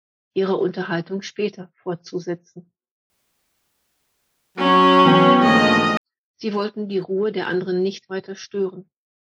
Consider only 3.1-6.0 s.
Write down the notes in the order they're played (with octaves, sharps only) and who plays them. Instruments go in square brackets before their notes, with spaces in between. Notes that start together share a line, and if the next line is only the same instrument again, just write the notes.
[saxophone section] F#3 [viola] C#4
[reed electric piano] E3 B3 G5
[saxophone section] G#2 D3 F3 [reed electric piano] A3 A#3 [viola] D#5